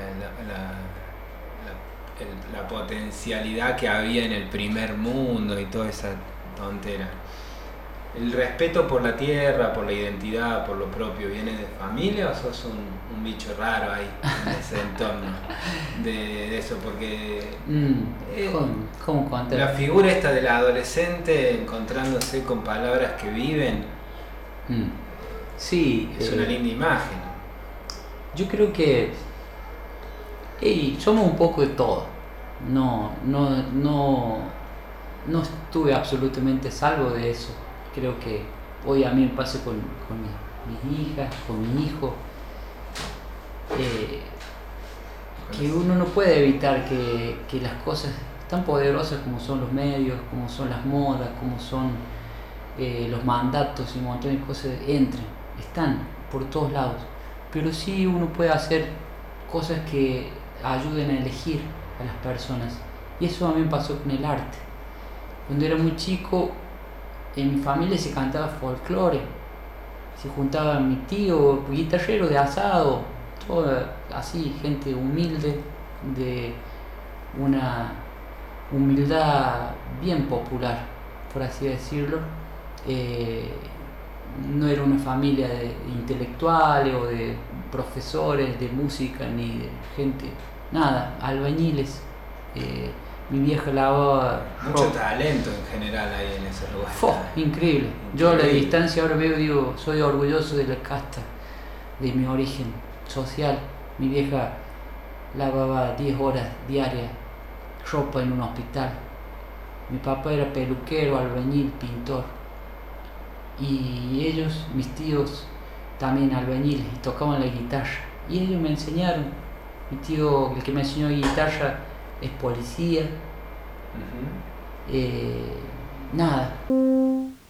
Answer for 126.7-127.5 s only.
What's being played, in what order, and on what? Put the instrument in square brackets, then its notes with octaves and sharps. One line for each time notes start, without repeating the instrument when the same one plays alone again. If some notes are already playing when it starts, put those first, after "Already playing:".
Already playing: [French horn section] C4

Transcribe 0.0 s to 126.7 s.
la, potencialidad que había en el primer mundo y toda esa tontera. ¿El respeto por la tierra, por la identidad, por lo propio, viene de familia o sos un, bicho raro ahí en ese entorno de, eso? Porque mm, eh, ¿cómo, la figura esta del adolescente encontrándose con palabras que viven, mm. sí, es una eh, linda imagen. Yo creo que somos un poco de todo. No, no, no, no estuve absolutamente salvo de eso creo que hoy a mí me pasa con, mis hijas, con mi hijo, eh, que uno no puede evitar que, las cosas tan poderosas como son los medios, como son las modas, como son eh, los mandatos y un montón de cosas entren, están por todos lados. Pero sí uno puede hacer cosas que ayuden a elegir a las personas. Y eso a mí me pasó con el arte. Cuando era muy chico en mi familia se cantaba folclore, se juntaba mi tío, guitarrero de asado, toda así, gente humilde, de una humildad bien popular, por así decirlo. Eh, no era una familia de intelectuales o de profesores de música ni de gente, nada, albañiles. Eh, mi vieja lavaba. Mucho talento en general ahí en ese lugar. increíble. Yo a la distancia ahora veo, digo, soy orgulloso de la casta, de mi origen social. Mi vieja lavaba 10 horas diarias ropa en un hospital. Mi papá era peluquero, albañil, pintor. Y ellos, mis tíos, también albañiles, tocaban la guitarra. Y ellos me enseñaron. Mi tío, el que me enseñó guitarra, es policía. Eh, nada,